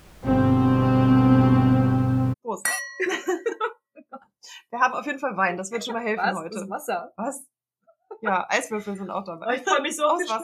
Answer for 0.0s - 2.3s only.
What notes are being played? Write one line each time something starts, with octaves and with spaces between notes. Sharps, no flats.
G1 B2 C4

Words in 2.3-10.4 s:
Prost. Wir haben auf jeden Fall Wein, das wird schon mal helfen Was? heute. Das ist Wasser. Was? Ja, Eiswürfel sind auch Aber dabei. ich freue mich so auf Aus den Wasser.